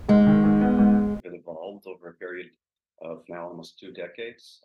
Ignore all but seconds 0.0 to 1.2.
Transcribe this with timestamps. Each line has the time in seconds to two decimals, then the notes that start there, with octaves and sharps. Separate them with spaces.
0.09 G#2 G#3
0.27 D#3
0.44 G#2
0.61 B3
0.79 G#2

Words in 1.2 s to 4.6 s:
It evolved over a period of now almost two decades.